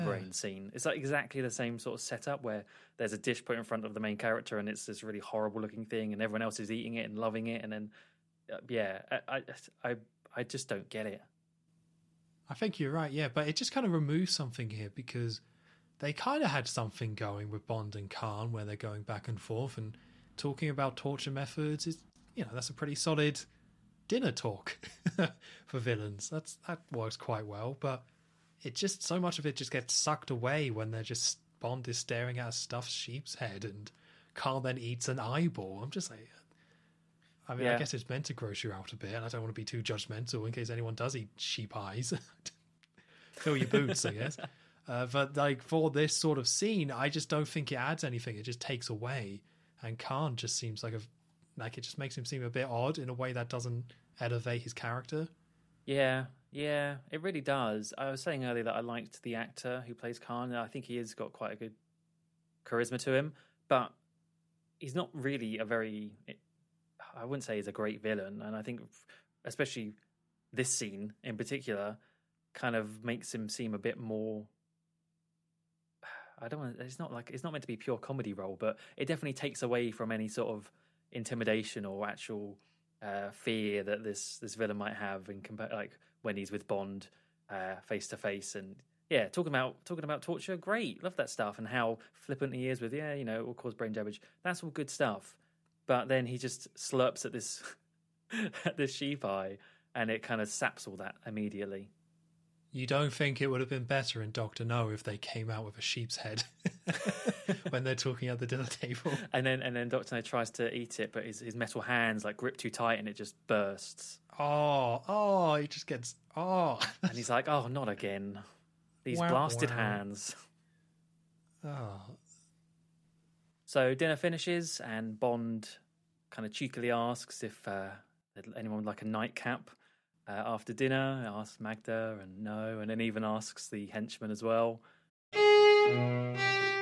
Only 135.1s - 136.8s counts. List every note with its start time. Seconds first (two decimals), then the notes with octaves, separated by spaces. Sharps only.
135.34 G#4
135.89 B2
136.37 G4